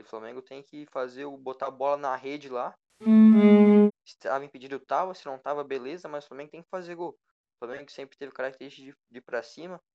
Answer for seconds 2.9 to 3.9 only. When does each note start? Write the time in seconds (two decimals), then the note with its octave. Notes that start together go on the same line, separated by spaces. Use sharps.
3.02 A3
3.35 G#3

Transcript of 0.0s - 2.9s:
O Flamengo tem que fazer o botar a bola na rede lá.